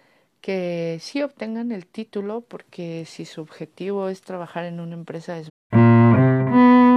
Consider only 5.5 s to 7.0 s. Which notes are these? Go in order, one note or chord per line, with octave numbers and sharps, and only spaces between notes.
A#2
C3
B3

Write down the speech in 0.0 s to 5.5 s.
que sí obtengan el título porque si su objetivo es trabajar en una empresa es